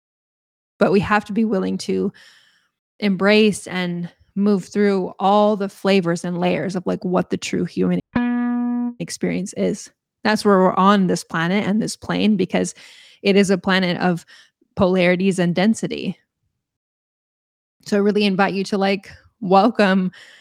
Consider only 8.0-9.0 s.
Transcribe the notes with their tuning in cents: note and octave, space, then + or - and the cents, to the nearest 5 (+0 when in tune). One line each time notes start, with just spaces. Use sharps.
B3 -35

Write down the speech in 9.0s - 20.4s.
experience is. That's where we're on this planet and this plane because it is a planet of polarities and density. So I really invite you to like welcome